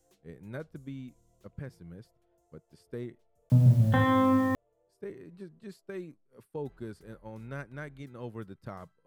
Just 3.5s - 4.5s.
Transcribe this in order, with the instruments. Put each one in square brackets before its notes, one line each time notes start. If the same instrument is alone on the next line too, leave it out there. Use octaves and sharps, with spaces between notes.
[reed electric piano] B2
A#2
A2
[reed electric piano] G#2 [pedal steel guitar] C4